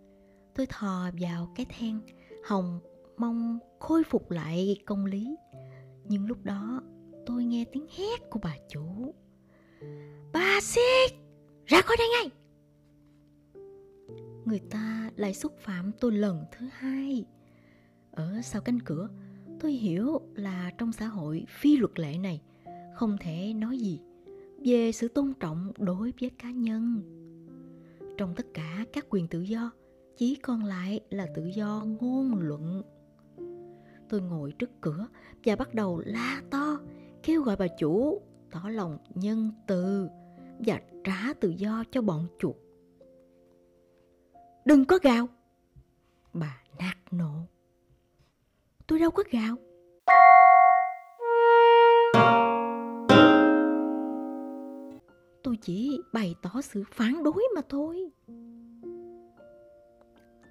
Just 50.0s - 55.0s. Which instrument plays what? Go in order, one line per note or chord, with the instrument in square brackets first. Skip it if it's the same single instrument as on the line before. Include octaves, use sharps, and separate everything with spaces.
[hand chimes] F5 F#5 C#6 A#6 C7
[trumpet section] A#4
[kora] A#3 C#4
[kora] C4 C5 F5 [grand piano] C#4 D#4 G#4